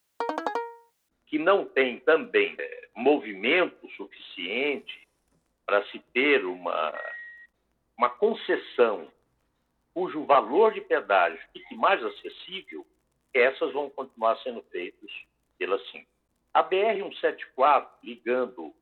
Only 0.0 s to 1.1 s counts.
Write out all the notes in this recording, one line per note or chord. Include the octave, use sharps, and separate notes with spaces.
A#4
D#4
E4
G#4
A#4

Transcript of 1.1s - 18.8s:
que não têm também é, movimento suficiente para se ter uma, uma concessão cujo valor de pedágio fique mais acessível, essas vão continuar sendo feitas pela Sinfra. A BR-174, ligando